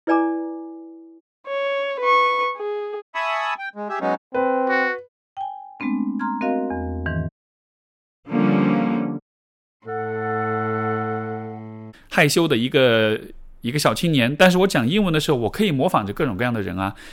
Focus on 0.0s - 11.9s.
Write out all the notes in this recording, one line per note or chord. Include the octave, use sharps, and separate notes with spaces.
E4 B4 D5 G#5 A#5 D6
C#5
B4 C#6
G#4
E5 G#5 A5 B5 C#6 D#6
G5
G#3
G4 G#4 E5
F#3 G#3 B3 C#4 D#4
C4 B4
F#4
G5 G#5
G#3 A3 B3 C4 D4
A#5 C6 F6 G#6
C4 F#4 A#4 D#5 F5
E2
G#2 D#3 E3
D3 F3 G3 A#3 C#4
A2 A4 F#5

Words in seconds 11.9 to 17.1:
害羞的一个。一个小青年，但是我讲英文的时候，我可以模仿着各种各样的人啊，